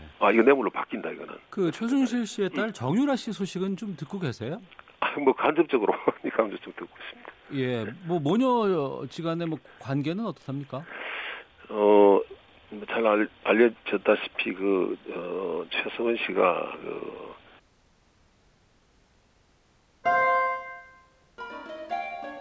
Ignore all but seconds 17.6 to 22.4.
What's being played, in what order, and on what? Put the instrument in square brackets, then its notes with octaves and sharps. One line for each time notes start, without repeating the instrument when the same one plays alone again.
[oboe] C5 [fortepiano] F5
[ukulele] A#4 B5
C#4 D#4 D5
E4 D#5
C#5 F5 G5
D4 C#5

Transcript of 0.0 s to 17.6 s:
아 이거 뇌물로 바뀐다 이거는. 그 최순실 씨의 딸 정유라 씨 소식은 좀 듣고 계세요? 뭐 간접적으로 간접적 듣고 있습니다. 예, 뭐 모녀 지간의 뭐 관계는 어떻습니까? 어, 뭐잘 알, 려졌다시피 그 어, 최성원 씨가 그